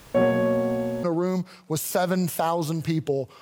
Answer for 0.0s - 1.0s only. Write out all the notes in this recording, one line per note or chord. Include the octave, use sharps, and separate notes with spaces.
B2 F#3 A#3 C#5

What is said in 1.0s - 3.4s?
a room with 7,000 people,